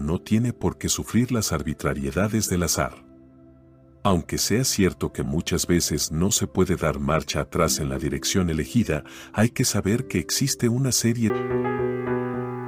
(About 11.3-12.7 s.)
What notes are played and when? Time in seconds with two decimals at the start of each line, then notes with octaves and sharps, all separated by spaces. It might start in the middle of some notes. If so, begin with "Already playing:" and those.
Already playing: B2 G4
11.50 B2
11.64 G#4
11.78 B2
12.06 B2 B4
12.34 B2